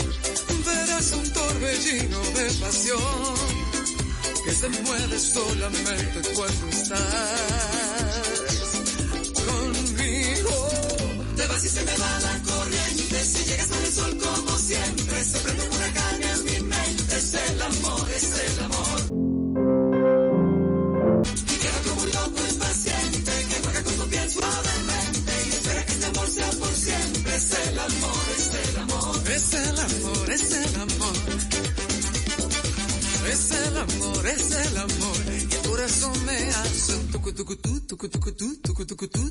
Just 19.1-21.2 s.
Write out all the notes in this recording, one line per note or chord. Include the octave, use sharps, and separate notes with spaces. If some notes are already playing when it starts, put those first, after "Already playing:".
Already playing: F2 C3 A3
C3 G3 C5
C5
F2 D3 G3
C5
A2 F3 A3 D5